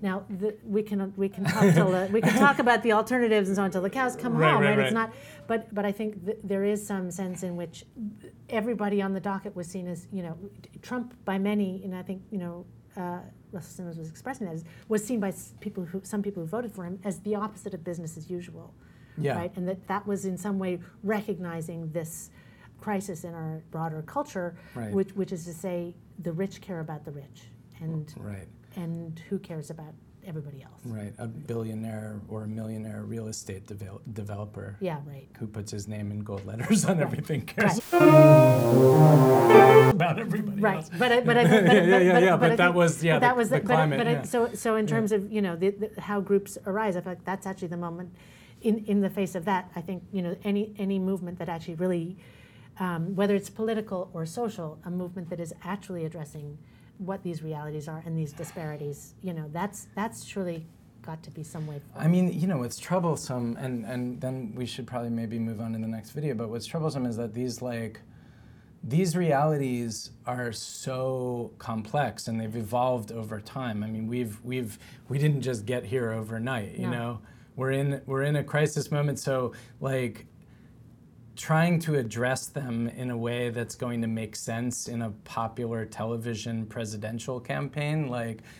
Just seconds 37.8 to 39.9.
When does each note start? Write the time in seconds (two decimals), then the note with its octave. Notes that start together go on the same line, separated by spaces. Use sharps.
37.93 F4
38.00 D3 D#4
38.31 C3
38.51 A#2
38.71 C3
38.93 D#3
39.06 D3
39.13 C3
39.34 A#2
39.50 A4
39.53 C3 G4
39.69 A4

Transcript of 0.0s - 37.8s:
Now the, we can we can talk the, we can talk about the alternatives and so on until the cows come Right, home, right, right? It's not, but but I think th- there is some sense in which everybody on the docket was seen as you know Trump by many, and I think you know. Uh, Russell Simmons was expressing that was seen by people who some people who voted for him as the opposite of business as usual, Yeah. right? And that that was in some way recognizing this crisis in our broader culture, Right. which which is to say the rich care about the rich, and right. and who cares about everybody else? Right, a billionaire or a millionaire real estate devel- developer Yeah, right. who puts his name in gold letters on everything cares Right.